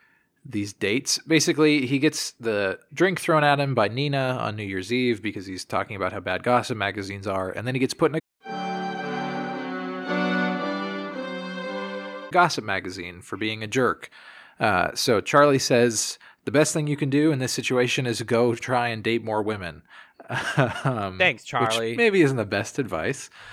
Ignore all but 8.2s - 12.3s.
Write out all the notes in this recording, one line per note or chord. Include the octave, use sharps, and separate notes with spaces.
D3 F#3 A3 G5
D3 F#3 B3 D4
F#3 C4
F#3 B3 D4 F#5
E3 G3 D4 D5
F#3 C4 C5
G3 D4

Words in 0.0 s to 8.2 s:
these dates. Basically, he gets the drink thrown at him by Nina on New Year's Eve because he's talking about how bad gossip magazines are, and then he gets put in a